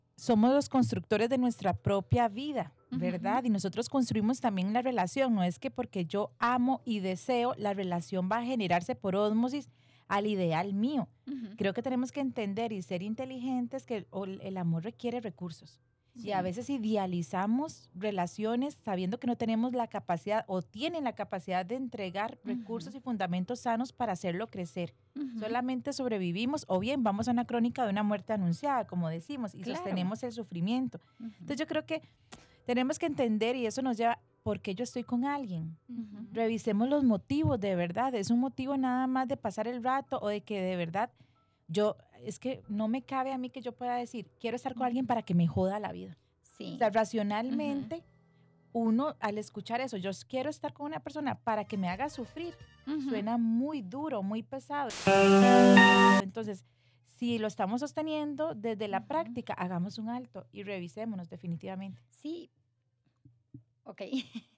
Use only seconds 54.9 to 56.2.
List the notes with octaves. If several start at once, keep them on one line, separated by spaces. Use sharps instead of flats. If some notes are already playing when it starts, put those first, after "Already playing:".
G3
B3
G3 A#5